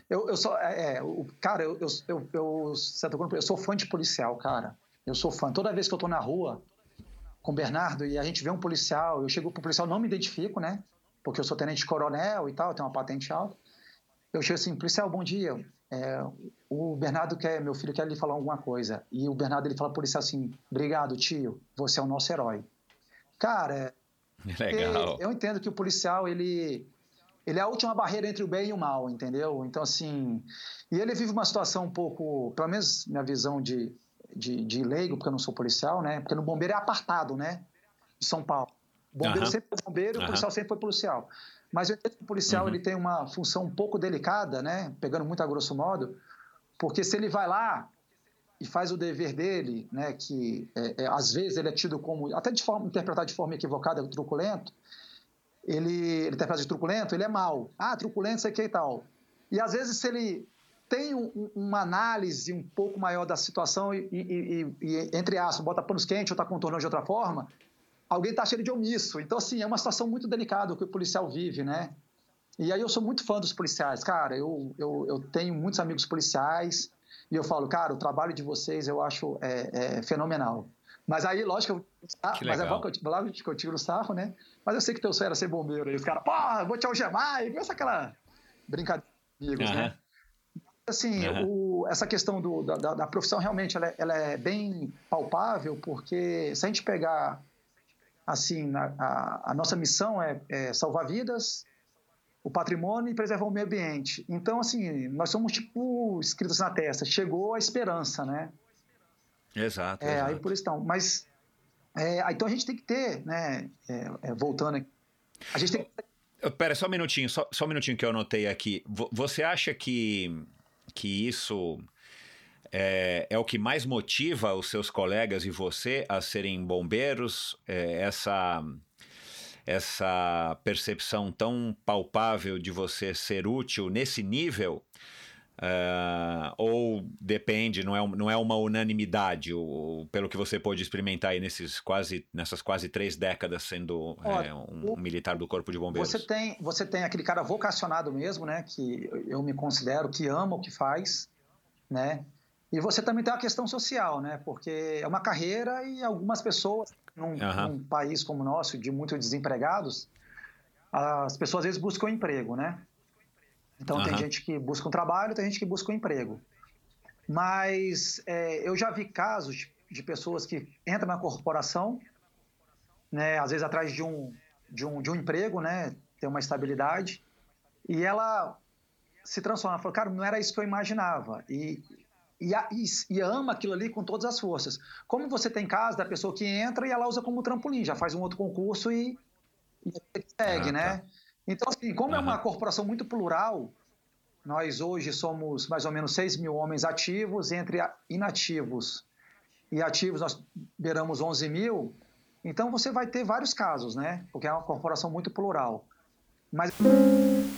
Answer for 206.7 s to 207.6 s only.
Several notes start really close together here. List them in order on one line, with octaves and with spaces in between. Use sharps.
G#3 C4 C#4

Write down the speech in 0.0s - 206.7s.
eu, eu sou. É, é, o, cara, eu, eu, eu, eu, eu sou fã de policial, cara. Eu sou fã. Toda vez que eu tô na rua com o Bernardo e a gente vê um policial, eu chego pro policial, não me identifico, né? Porque eu sou tenente coronel e tal, tenho uma patente alta. Eu chego assim, policial, bom dia. É, o Bernardo quer, meu filho quer lhe falar alguma coisa. E o Bernardo ele fala policial assim: obrigado, tio, você é o nosso herói. Cara, Legal. eu entendo que o policial, ele, ele é a última barreira entre o bem e o mal, entendeu? Então, assim. E ele vive uma situação um pouco, pelo menos minha visão de, de, de leigo, porque eu não sou policial, né? Porque no bombeiro é apartado, né? De São Paulo. O bombeiro Aham. sempre foi bombeiro, o Aham. policial sempre foi policial. Mas eu entendo que o policial Uhum. ele tem uma função um pouco delicada, né? Pegando muito a grosso modo, porque se ele vai lá e faz o dever dele, né, que é, é, às vezes ele é tido como, até de forma, interpretado de forma equivocada, truculento, ele, ele interpreta de truculento, ele é mau. Ah, truculento, sei que e tal. E às vezes se ele tem um- uma análise um pouco maior da situação e, e- e- e, entre aspas, bota panos quentes ou está contornando de outra forma, alguém está cheio de omisso. Então, assim, é uma situação muito delicada que o policial vive, né? E aí eu sou muito fã dos policiais, cara. Eu, eu, eu tenho muitos amigos policiais e eu falo, cara, o trabalho de vocês eu acho é, é fenomenal. Mas aí, lógico, eu, ah, mas é bom que eu, lógico que eu tiro o sarro, né? Mas eu sei que teu sonho era ser bombeiro. Aí os caras, porra, vou te algemar. E começa aquela brincadeira de amigos, Aham. né? Assim, Aham. o- essa questão do- da, da- profissão realmente ela é, ela é bem palpável, porque se a gente pegar assim, na- a, a nossa missão é, é salvar vidas, o patrimônio e preservar o meio ambiente. Então, assim, nós somos tipo escritos na testa. Chegou a esperança, né? Exato. É, exato. aí por isso então. Mas é, então a gente tem que ter, né? é, é, voltando aqui, a gente tem que Pera, só um minutinho, só, só um minutinho que eu anotei aqui. Vo- Você acha que, que isso é, é o que mais motiva os seus colegas e você a serem bombeiros? É, essa, essa percepção tão palpável de você ser útil nesse nível? Ah, ou depende, não é, não é uma unanimidade, o, pelo que você pôde experimentar aí nesses quase, nessas quase três décadas sendo Olha, é, um o- militar do Corpo de Bombeiros? Você tem, você tem aquele cara vocacionado mesmo, né? Que eu me considero que ama o que faz, né? E você também tem a questão social, né? Porque é uma carreira e algumas pessoas, num, num país como o nosso, de muitos desempregados, as pessoas às vezes buscam emprego, né? Então tem Aham. gente que busca um trabalho, tem gente que busca um emprego. Mas é, eu já vi casos de, de pessoas que entram na corporação, né, às vezes atrás de um, de um, de um emprego, né, tem uma estabilidade, e ela se transforma, fala, cara, não era isso que eu imaginava, e, e, a- e, e ama aquilo ali com todas as forças. Como você tem casos da pessoa que entra e ela usa como trampolim, já faz um outro concurso e, e segue, Ah, né? Então, assim, como é uma corporação muito plural, nós hoje somos mais ou menos 6 mil homens ativos, entre inativos e ativos nós beiramos 11 mil, então você vai ter vários casos, né? Porque é uma corporação muito plural. Mas